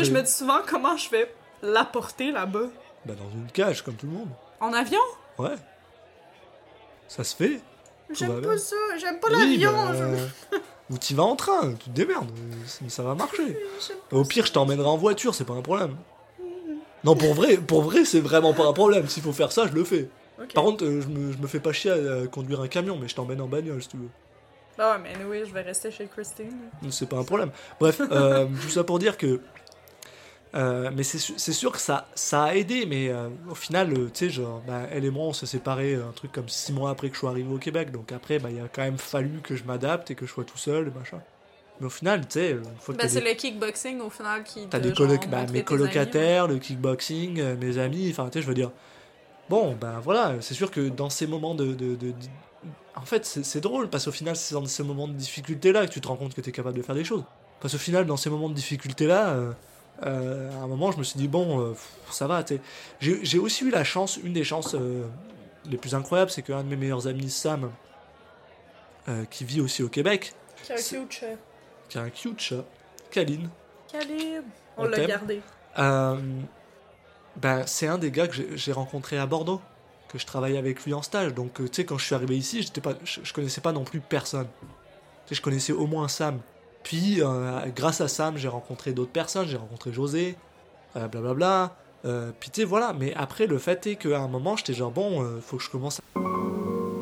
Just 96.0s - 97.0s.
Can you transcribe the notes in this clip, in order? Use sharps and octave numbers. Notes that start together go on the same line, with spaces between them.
F#3 C6
C#6
C6
G#2
A#3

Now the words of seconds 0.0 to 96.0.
je me dis souvent comment je vais l'apporter là-bas. Bah dans une cage, comme tout le monde. En avion? Ouais. Ça se fait. Va J'aime bien. pas ça, j'aime pas Oui, l'avion. bah, je- Ou t'y vas en train, tu te démerdes, euh, ça- ça va marcher. j'aime pas Au pire, je t'emmènerai en voiture, c'est pas un problème. Non, pour vrai, pour vrai, c'est vraiment pas un problème. S'il faut faire ça, je le fais. Par contre, euh, je, me, je me fais pas chier à, euh, conduire un camion, mais je t'emmène en bagnole si tu veux. Bah ouais, mais oui, je vais rester chez Christine. C'est pas un problème. Bref, euh, tout ça pour dire que. mais c'est sûr que ça, ça a aidé, mais au final, tu sais, genre, bah, elle et moi, on s'est séparés un truc comme six mois après que je sois arrivé au Québec. Donc après, bah, il a quand même fallu que je m'adapte et que je sois tout seul, et machin. Mais au final, tu sais, t'as c'est des, le kickboxing au final qui. t'as des coloc- bah, mes tes colocataires, le kickboxing, euh, mes amis, enfin, tu sais, je veux dire. Bon, ben voilà, c'est sûr que dans ces moments de. de- de- de- En fait, c'est drôle, parce qu'au final, c'est dans ces moments de difficulté-là que tu te rends compte que tu es capable de faire des choses. Parce qu'au final, dans ces moments de difficulté-là, euh, euh, à un moment, je me suis dit, bon, euh, pff, ça va, tu sais. J'ai aussi eu la chance, une des chances euh, les plus incroyables, c'est qu'un de mes meilleurs amis, Sam, euh, qui vit aussi au Québec. Qui a qui a un cute chat, Kaline, Calib. On On l'a gardé. euh, ben, c'est un des gars que j'ai- rencontré à Bordeaux, que je travaillais avec lui en stage. Donc, euh, tu sais, quand je suis arrivé ici, pas, je, je connaissais pas non plus personne. Tu sais, je connaissais au moins Sam. Puis, euh, grâce à Sam, j'ai rencontré d'autres personnes. J'ai rencontré José, blablabla. Euh, puis, tu sais, voilà. Mais après, le fait est qu'à un moment, j'étais genre, bon, faut que je commence